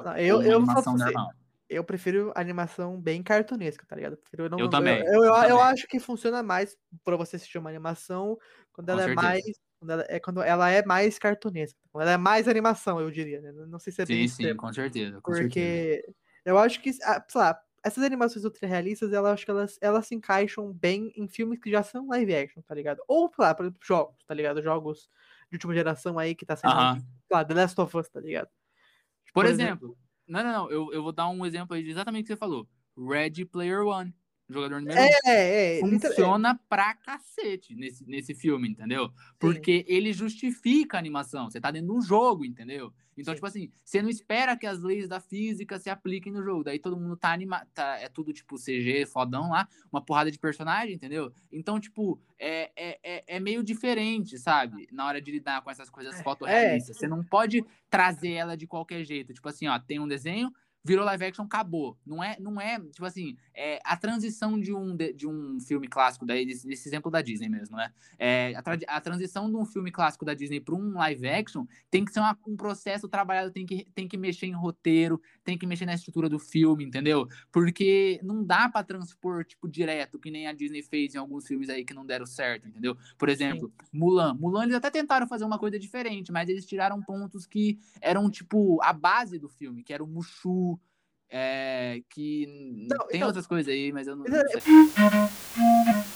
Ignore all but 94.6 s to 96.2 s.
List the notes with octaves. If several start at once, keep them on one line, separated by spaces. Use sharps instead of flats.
D#4
G#3
G#3
A#3
A#3
G#3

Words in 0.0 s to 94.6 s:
Não, eu- eu animação você, normal. eu prefiro animação bem cartunesca, tá ligado? Eu, não- Eu também, Eu, eu, eu eu também. acho que funciona mais pra você assistir uma animação quando Com ela é certeza. mais, quando ela é quando ela é mais cartunesca, quando ela é mais animação, eu diria, né? Não sei se é bem Sim, esse sim, termo. com certeza. Com certeza. Porque eu acho que, ah, sei lá, essas animações ultra-realistas, eu acho que elas, elas se encaixam bem em filmes que já são live action, tá ligado? Ou, sei lá, por exemplo, jogos, tá ligado? Jogos de última geração aí que tá sendo, Aham. sei lá, The Last of Us, tá ligado? Por, Por exemplo, não, não, não, eu, eu vou dar um exemplo aí de exatamente o que você falou. Ready Player One. Jogador número um. É, é, é. literal- funciona pra cacete nesse, nesse filme, entendeu? Porque ele justifica a animação. Você tá dentro de um jogo, entendeu? Então, Sim. tipo assim, você não espera que as leis da física se apliquem no jogo. Daí todo mundo tá animado. Tá, é tudo, tipo, CG, fodão lá, uma porrada de personagem, entendeu? Então, tipo, é, é, é, é meio diferente, sabe? Na hora de lidar com essas coisas fotorrealistas. Você não pode trazer ela de qualquer jeito. Tipo assim, ó, tem um desenho, virou live action, acabou. Não é, não é tipo assim, é, a transição de um, de, de um filme clássico, daí, desse, desse exemplo da Disney mesmo, né? É, a, tra- a transição de um filme clássico da Disney para um live action tem que ser uma- um processo trabalhado, tem que, tem que mexer em roteiro, tem que mexer na estrutura do filme, entendeu? Porque não dá para transpor, tipo, direto, que nem a Disney fez em alguns filmes aí que não deram certo, entendeu? Por exemplo, Mulan. Mulan, eles até tentaram fazer uma coisa diferente, mas eles tiraram pontos que eram, tipo, a base do filme, que era o Mushu, é, que Não, tem então- outras coisas aí, mas eu não, Mas não é- sei.